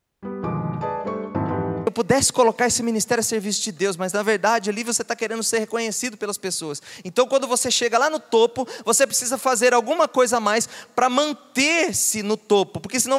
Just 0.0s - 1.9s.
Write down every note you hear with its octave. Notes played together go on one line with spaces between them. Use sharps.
G3 B3
G1 D#2 B2 F3 G#3 D6
G#4 B4 D5 D#5 A5
G3 A3 D4 C5 C#6
D#1 G#2 F#3 C4 E4 A5
F2 G#2 E3 G4 B4 A5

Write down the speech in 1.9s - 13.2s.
eu pudesse colocar esse ministério a serviço de Deus, mas na verdade ali você está querendo ser reconhecido pelas pessoas. Então, quando você chega lá no topo, você precisa fazer alguma coisa a mais para manter-se no topo, porque senão